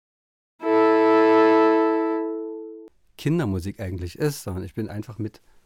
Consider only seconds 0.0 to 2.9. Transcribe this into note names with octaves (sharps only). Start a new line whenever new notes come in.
E4 A4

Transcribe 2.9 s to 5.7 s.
Kindermusik eigentlich ist, sondern ich bin einfach mit